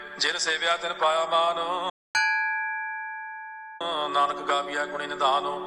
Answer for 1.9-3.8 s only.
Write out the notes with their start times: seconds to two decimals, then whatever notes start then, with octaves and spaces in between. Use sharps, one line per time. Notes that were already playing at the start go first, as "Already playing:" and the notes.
2.15 A5 F#6 G#6 D7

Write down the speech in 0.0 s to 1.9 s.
ਜਿਨ ਸੇਵਿਆ ਤਿਨ ਪਾਇਆ ਮਾਨ,